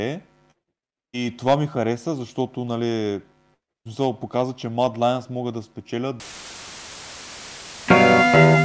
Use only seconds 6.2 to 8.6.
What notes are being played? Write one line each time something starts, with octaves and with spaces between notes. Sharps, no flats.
G2 B2 F#3 B3 F5 F6
E2 D#3 G4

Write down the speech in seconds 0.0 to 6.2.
е. И това ми хареса, защото нали, смисъл показа, че Mad Lions могат да спечелят,